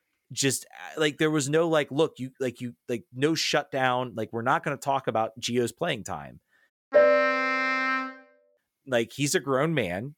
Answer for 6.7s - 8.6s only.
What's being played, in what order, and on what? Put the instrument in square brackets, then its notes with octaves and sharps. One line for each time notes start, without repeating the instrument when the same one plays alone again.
[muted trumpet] C4 [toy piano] B4 D5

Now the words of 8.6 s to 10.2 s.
like he's a grown man.